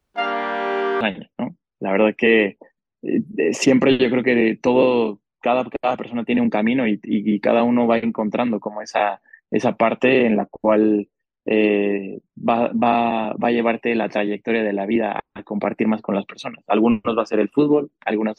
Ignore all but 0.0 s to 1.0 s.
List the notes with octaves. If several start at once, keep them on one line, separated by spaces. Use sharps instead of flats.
G3 A#3 D4 G4 F5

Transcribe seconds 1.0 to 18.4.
años. ¿no? La verdad que eh, siempre yo creo que todo, cada, cada persona tiene un camino y, cada uno va encontrando como esa, esa parte en la cual eh, va, va, va a llevarte la trayectoria de la vida a compartir más con las personas. Algunos va a ser el fútbol, algunas